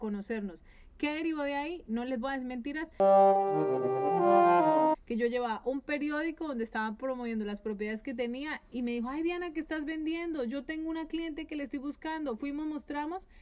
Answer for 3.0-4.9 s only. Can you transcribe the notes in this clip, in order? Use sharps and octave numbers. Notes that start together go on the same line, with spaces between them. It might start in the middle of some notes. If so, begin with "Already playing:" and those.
Already playing: G3 G4
G4
D#3
C3
B2 G4
C3
D3
F3
G3 F4
F3
D#3 D#4
D3
C3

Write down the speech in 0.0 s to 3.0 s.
conocernos. ¿Qué derivó de ahí? No les voy a decir mentiras,